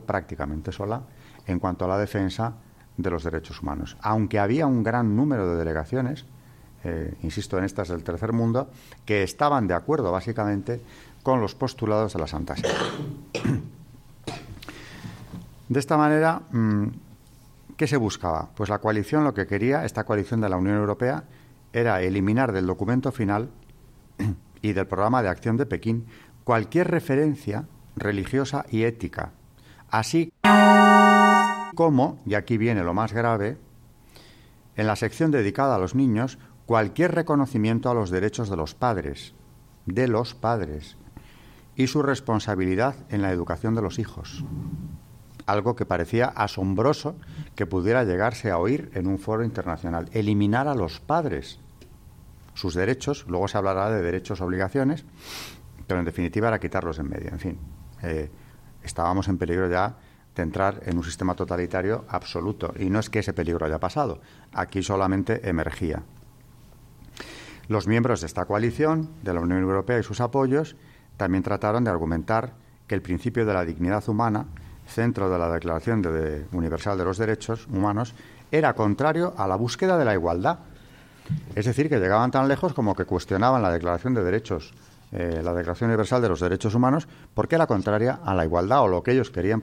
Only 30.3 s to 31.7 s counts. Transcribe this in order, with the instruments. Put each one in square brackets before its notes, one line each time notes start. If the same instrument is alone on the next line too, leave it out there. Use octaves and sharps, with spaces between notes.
[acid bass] G#3 [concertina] G4 F#5 [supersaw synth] A#5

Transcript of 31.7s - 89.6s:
como, y aquí viene lo más grave, en la sección dedicada a los niños, cualquier reconocimiento a los derechos de los padres, de los padres, y su responsabilidad en la educación de los hijos algo que parecía asombroso que pudiera llegarse a oír en un foro internacional. Eliminar a los padres sus derechos, luego se hablará de derechos obligaciones, pero en definitiva era quitarlos en medio. En fin, eh, estábamos en peligro ya de entrar en un sistema totalitario absoluto. Y no es que ese peligro haya pasado, aquí solamente emergía. Los miembros de esta coalición, de la Unión Europea y sus apoyos, también trataron de argumentar que el principio de la dignidad humana centro de la Declaración Universal de los Derechos Humanos, era contrario a la búsqueda de la igualdad. Es decir, que llegaban tan lejos como que cuestionaban la Declaración de Derechos, eh, la Declaración Universal de los Derechos Humanos, porque era contraria a la igualdad o lo que ellos querían